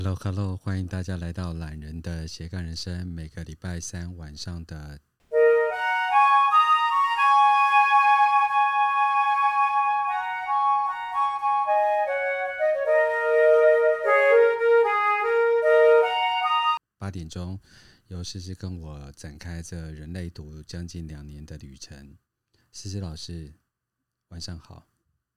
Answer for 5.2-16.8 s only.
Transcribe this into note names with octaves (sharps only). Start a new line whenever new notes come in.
A#4 D#5
F#5 A#5
G#5 C#6
A#5 D#6
C#6
A#5
G#5 C#6
G#5 C#6
F#5 A#5
G#5 C#6
F#5 A#5
G#5 C#6
G#5 C#6
D#5 G#5
C#5 F#5
F#5
D#5
C#5
A#4 D#5
G#4 C#5
A#4
A#4
G#4
A#4
A#4 D#5
F#5 A#5
A#5 D#6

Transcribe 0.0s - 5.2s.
Hello，Hello，hello, 欢迎大家来到懒人的斜杠人生。每个礼拜三晚上的